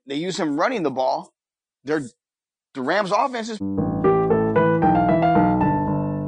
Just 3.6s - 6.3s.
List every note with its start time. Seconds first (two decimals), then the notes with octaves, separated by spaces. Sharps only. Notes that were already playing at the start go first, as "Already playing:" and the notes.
Already playing: G2
3.78 A1
4.04 A1 G4
4.30 A2 A4
4.56 E3 B4
4.82 B1 G5
4.95 F5
5.09 E3 E5
5.22 F5
5.35 B1
5.61 G1 A5
5.87 G1